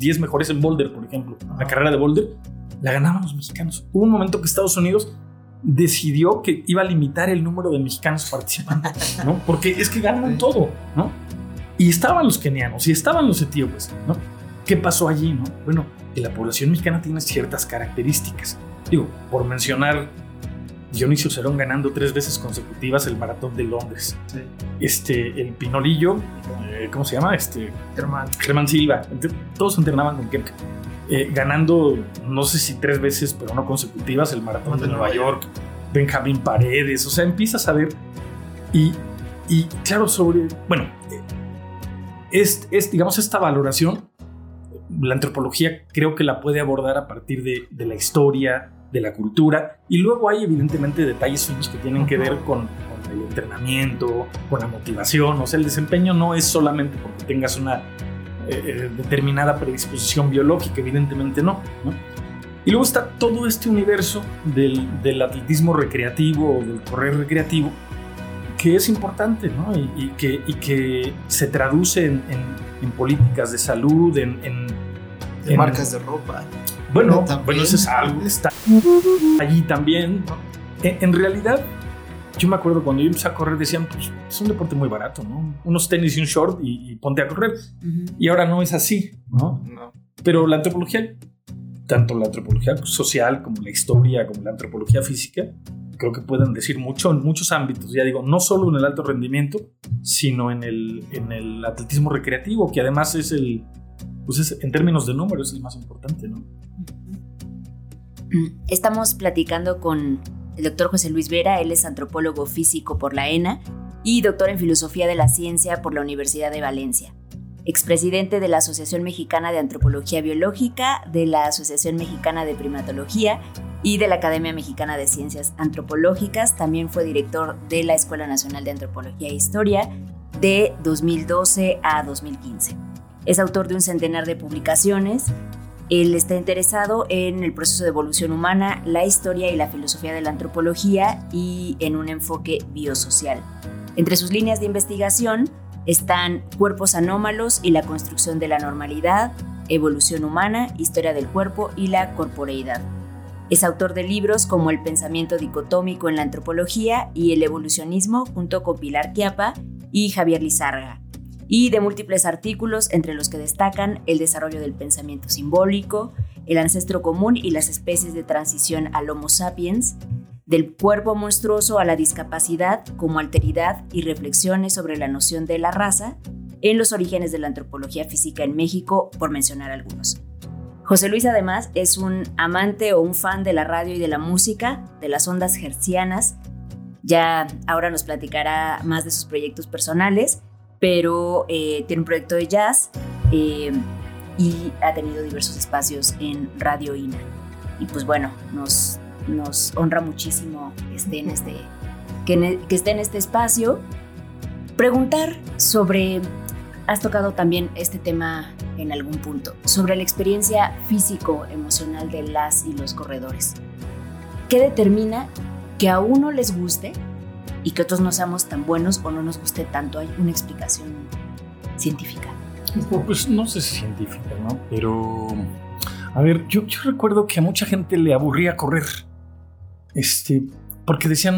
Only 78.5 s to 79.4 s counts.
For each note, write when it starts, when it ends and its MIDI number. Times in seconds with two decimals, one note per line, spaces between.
78.67 78.78 57
78.84 78.98 65
79.04 79.18 66
79.20 79.37 63